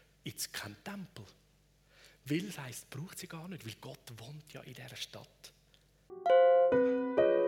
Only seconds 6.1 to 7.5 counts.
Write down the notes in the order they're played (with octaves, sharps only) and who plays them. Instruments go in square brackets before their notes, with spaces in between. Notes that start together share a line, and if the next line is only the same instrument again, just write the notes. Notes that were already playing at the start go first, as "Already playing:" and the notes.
Already playing: [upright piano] F#4 G4
[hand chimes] C5 F5
[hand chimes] C4 [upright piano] B4
[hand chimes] F4 G#4 C#5 [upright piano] D#5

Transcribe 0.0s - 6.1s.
ist kein Tempel. Weil es heisst, braucht sie gar nicht, weil Gott wohnt ja in dieser Stadt.